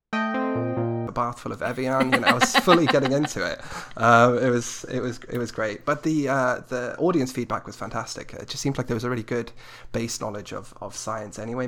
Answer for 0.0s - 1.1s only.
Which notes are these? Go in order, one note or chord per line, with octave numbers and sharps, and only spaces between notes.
A3 D#5 G5
C4
A#2
A#2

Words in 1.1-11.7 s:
a bath full of Evian. You know, I was fully getting into it. Um, it was it was it was great, but the uh, the audience feedback was fantastic. It just seemed like there was a really good base knowledge of, of science anyway.